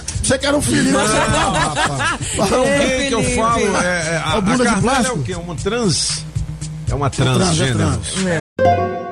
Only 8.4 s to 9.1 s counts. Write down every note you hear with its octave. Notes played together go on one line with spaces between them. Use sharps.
C5
F5
B4
F#4